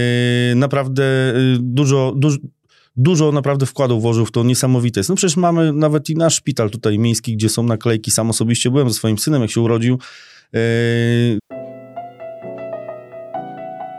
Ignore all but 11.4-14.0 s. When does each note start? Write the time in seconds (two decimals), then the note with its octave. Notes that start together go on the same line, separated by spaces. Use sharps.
11.50 B2 G#3 C4 E5
11.96 F5
12.20 E5
12.42 B2 F#3 A3 C#4 E5
12.58 E5
12.73 D#5
12.88 D#5
13.12 E5
13.34 C#3 E3 G3 B3 F#5
13.57 E5
13.80 F#5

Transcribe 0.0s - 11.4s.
naprawdę yy, dużo, dużo dużo naprawdę wkładu włożył w to, niesamowite jest. No przecież mamy nawet i nasz szpital tutaj miejski, gdzie są naklejki, sam osobiście byłem ze swoim synem, jak się urodził. Yy,